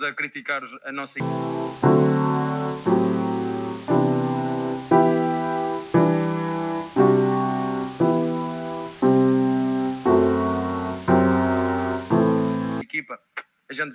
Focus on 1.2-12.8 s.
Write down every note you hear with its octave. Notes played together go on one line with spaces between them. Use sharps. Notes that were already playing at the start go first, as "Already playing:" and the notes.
Already playing: C3 E3 A3 C4
D3 F#3 A3 C4 F#4
A2 F#3 C4 G4
C3 E3 B3 D4
E3 B3 E4 G4
E3 G3 D4
C3 G3 D4 F#4
E3 B3 E4 G4
C3 G3 C4
F#2 F#3 A3 C4 F#4
F#2 F#3 C4 G4
A2 E3 A3 C4